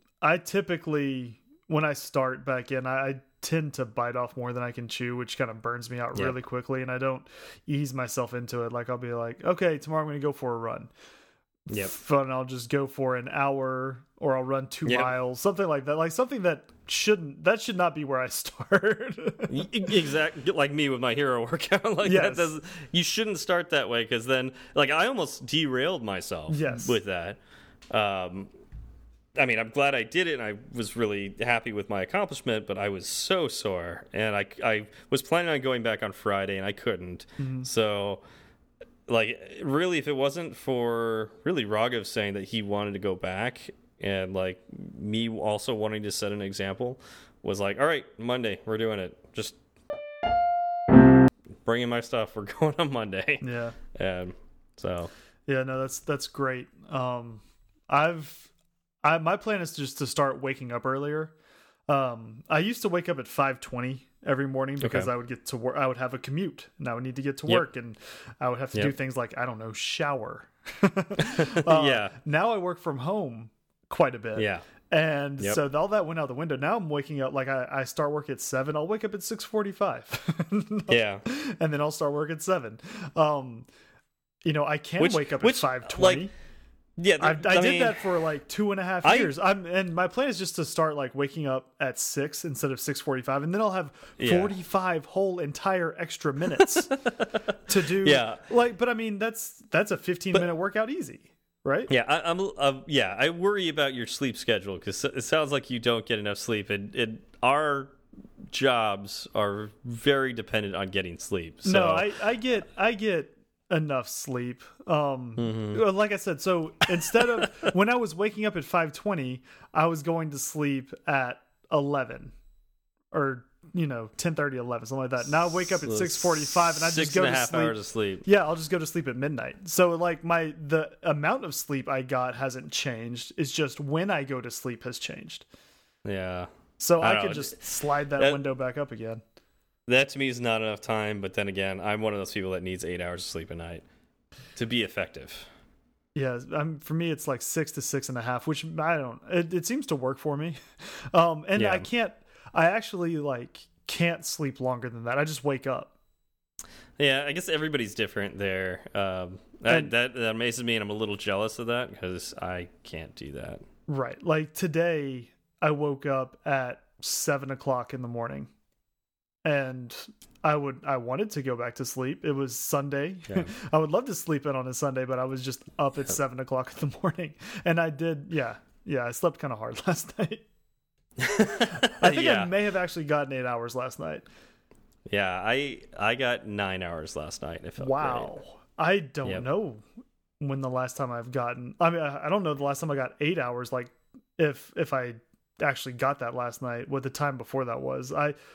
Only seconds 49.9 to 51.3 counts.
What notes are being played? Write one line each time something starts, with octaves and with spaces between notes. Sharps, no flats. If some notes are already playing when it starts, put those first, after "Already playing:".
Already playing: D5
F5
C2 C3 F3 C4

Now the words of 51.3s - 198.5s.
bringing my stuff we're going on monday yeah. and so Yeah, no, that's that's great. Um, I've I my plan is just to start waking up earlier. Um, I used to wake up at five twenty every morning because Okay. I would get to work. I would have a commute, and I would need to get to Yep. work, and I would have to do things like I don't know, shower. Uh, yeah Now I work from home quite a bit. yeah And Yep. so all that went out the window. Now I'm waking up like I, I start work at seven. I'll wake up at six forty five. yeah and then I'll start work at seven. Um, you know, I can Which- wake up which, at five twenty. like, yeah I, I, did mean, that for like two and a half I- years. I'm and my plan is just to start like waking up at six instead of six forty five, and then I'll have Yeah. forty five whole entire extra minutes to do. Yeah. like, but I mean that's that's a fifteen minute workout easy, right? Yeah, I, I'm. Uh, yeah, I worry about your sleep schedule because it sounds like you don't get enough sleep, and, and our jobs are very dependent on getting sleep. So, No, I, I get I get enough sleep. Um Mm-hmm. like I said, so instead of when I was waking up at 5:20, I was going to sleep at 11 or you know, 10:30 11 something like that. Now I wake up at so 6:45 and I six just go and a to half sleep. hours of sleep. Yeah, I'll just go to sleep at midnight. So like my the amount of sleep I got hasn't changed. It's just when I go to sleep has changed. Yeah. So I I, could just slide that, That- window back up again. That to me is not enough time, but then again, I'm one of those people that needs eight hours of sleep a night to be effective. Yeah, I'm, for me it's like six to six and a half, which I don't. It, it seems to work for me, um, and Yeah. I can't. I actually like can't sleep longer than that. I just wake up. Yeah, I guess everybody's different there. Um, that, And- that that amazes me, and I'm a little jealous of that because I can't do that. Right, like today I woke up at seven o'clock in the morning, and I would I wanted to go back to sleep. It was Sunday. Yeah. I would love to sleep in on a Sunday, but I was just up at seven o'clock in the morning, and I did. Yeah, yeah, I slept kind of hard last night. I think Yeah. I may have actually gotten eight hours last night. Yeah, I I got nine hours last night. and It felt Wow. great. I don't Yep. know when the last time I've gotten I mean I I don't know the last time I got 8 hours like if if I actually got that last night what the time before that was. I